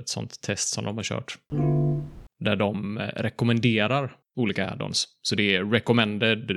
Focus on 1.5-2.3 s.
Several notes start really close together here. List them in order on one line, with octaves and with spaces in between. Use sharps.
D3 B3 F4 E4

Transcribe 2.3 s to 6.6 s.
där de eh, rekommenderar olika add-ons. Så det är recommended,